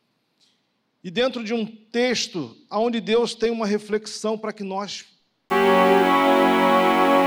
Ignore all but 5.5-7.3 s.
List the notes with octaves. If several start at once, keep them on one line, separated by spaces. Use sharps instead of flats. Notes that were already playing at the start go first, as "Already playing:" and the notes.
Already playing: F#3 A#3 C#4 G4
E4